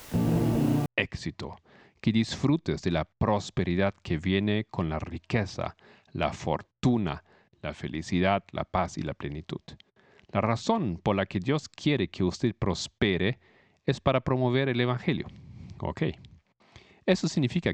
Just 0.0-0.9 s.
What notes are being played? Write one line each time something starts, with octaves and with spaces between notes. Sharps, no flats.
A#2 F3
E3
A#2
D#3
A#2 D3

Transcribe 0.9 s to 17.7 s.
éxito, que disfrutes de la prosperidad que viene con la riqueza, la fortuna, la felicidad, la paz y la plenitud. La razón por la que Dios quiere que usted prospere es para promover el Evangelio. Ok. Eso significa